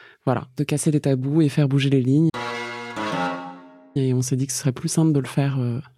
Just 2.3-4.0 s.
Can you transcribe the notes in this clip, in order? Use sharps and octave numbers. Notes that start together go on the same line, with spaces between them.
A#2
G#2
F2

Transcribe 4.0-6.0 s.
Et on s'est dit que ce serait plus simple de le faire euh,